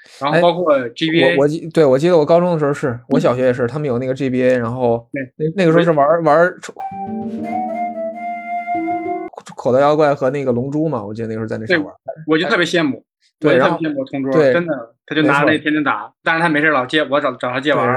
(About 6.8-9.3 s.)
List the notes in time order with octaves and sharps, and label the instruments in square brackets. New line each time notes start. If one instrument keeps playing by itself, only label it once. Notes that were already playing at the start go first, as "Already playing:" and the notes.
Already playing: [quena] G5
[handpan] G3
A3
A#3
D#4
[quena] F5
[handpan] D#4 [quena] F#5
[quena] E5
F5
E5
F5
[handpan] E4
F4
F#4